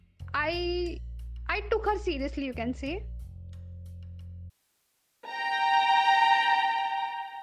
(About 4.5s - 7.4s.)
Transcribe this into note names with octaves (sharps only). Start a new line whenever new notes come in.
G5 A#5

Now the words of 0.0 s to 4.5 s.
i I took her seriously, you can say.